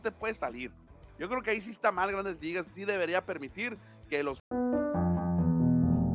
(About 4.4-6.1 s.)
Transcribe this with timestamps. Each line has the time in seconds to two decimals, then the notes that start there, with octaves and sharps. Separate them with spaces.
4.51 B3
4.73 D4
4.94 F2
5.16 F2
5.38 E2
5.60 B2
5.82 F1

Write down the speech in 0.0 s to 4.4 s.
te puedes salir. Yo creo que ahí sí está mal Grandes Ligas, sí debería permitir que los